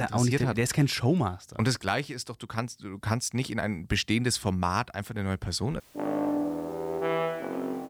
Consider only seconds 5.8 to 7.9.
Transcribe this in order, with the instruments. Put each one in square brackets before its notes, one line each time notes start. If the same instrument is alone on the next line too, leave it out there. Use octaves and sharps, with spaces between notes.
[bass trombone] G#1 [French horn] D4
[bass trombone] E2
[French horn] G4
[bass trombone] E3
[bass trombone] F#1 [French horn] C4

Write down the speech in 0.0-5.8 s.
auch nicht, interessiert der, hat. der ist kein Showmaster. Und das Gleiche ist doch, du kannst, du kannst nicht in ein bestehendes Format einfach eine neue Person.